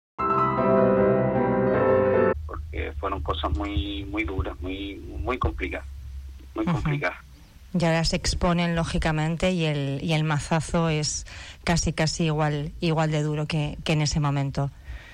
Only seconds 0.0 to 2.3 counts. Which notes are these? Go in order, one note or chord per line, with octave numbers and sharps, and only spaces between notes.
C2 C6 E6
E6
B5 D#6
B2 G3 C4 C5 E5
B4 D#5
C2 B4 D#5
B2 G3 C4
D#5
G2 A4 C5
B4
F#3 B3 A4 C5